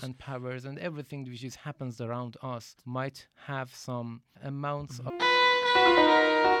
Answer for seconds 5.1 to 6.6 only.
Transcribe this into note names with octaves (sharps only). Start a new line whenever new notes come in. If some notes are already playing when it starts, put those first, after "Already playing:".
Already playing: F4
B4
B4
F#4
F4
D#4
A#4
F#4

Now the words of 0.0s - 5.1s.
and powers and everything which is happens around us might have some amounts Mm-hmm.